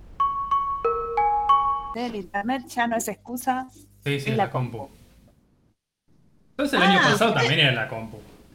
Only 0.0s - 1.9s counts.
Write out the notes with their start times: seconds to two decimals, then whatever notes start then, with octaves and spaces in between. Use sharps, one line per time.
0.20 C#6
0.51 C#6
0.85 A#4
1.17 G#5
1.49 C#6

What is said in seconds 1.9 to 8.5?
eh? El internet ya no es excusa. Sí, sí, Es la, la compu. Entonces el año Ah, pasado también era la compu.